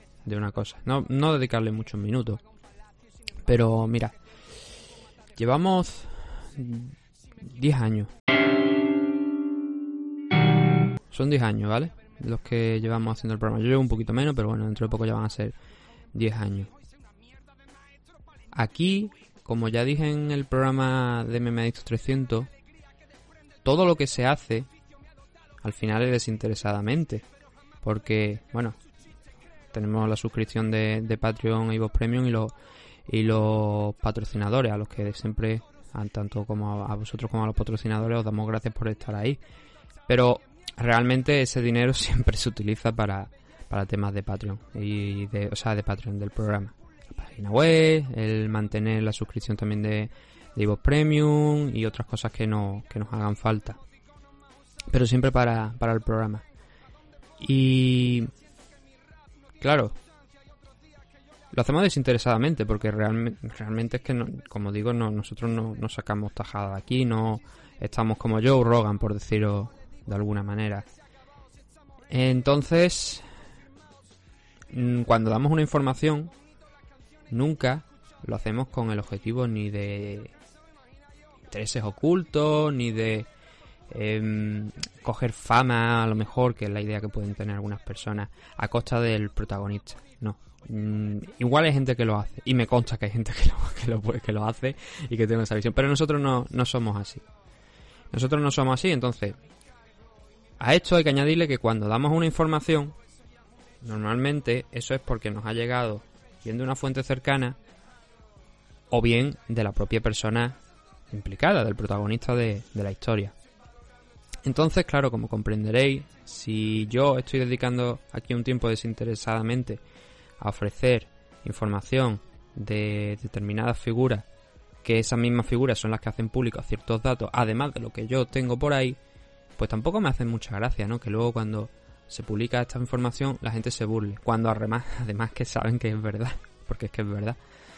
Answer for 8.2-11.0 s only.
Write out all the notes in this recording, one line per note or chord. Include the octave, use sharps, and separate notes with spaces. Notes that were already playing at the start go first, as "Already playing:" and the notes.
C#4 D4 G4 C5 E5 C6
B1 E2 D#3 G3 F#4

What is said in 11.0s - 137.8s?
Son 10 años, ¿vale? Los que llevamos haciendo el programa. Yo llevo un poquito menos, pero bueno, dentro de poco ya van a ser 10 años. Aquí, como ya dije en el programa de MMA 300, todo lo que se hace al final es desinteresadamente. Porque, bueno, tenemos la suscripción de, de Patreon y Voz Premium y los, y los patrocinadores, a los que siempre, tanto como a, vosotros como a los patrocinadores, os damos gracias por estar ahí. Pero realmente ese dinero siempre se utiliza para, para temas de Patreon, y de, o sea, de Patreon del programa. La página web, el mantener la suscripción también de, de Premium y otras cosas que, no, que nos hagan falta pero siempre para, para el programa. Y claro, lo hacemos desinteresadamente porque realmente, realmente es que, como digo, no, nosotros no, no sacamos tajada de aquí, no estamos como Joe Rogan, por decirlo de alguna manera. Entonces, mm, cuando damos una información, nunca lo hacemos con el objetivo ni de intereses ocultos, ni de eh, coger fama, a lo mejor, que es la idea que pueden tener algunas personas, a costa del protagonista. No. Mm, igual hay gente que lo hace, y me consta que hay gente que lo, que lo, que lo hace y que tiene esa visión, pero nosotros no, no somos así. Nosotros no somos así, entonces, a esto hay que añadirle que cuando damos una información, normalmente eso es porque nos ha llegado bien de una fuente cercana o bien de la propia persona implicada, del protagonista de la historia. Entonces, claro, como comprenderéis, si yo estoy dedicando aquí un tiempo desinteresadamente a ofrecer información de determinadas figuras, que esas mismas figuras son las que hacen públicos ciertos datos, además de lo que yo tengo por ahí, pues tampoco me hacen mucha gracia, ¿no? Que luego cuando se publica esta información la gente se burle, cuando además, además que saben que es verdad, porque es que es verdad,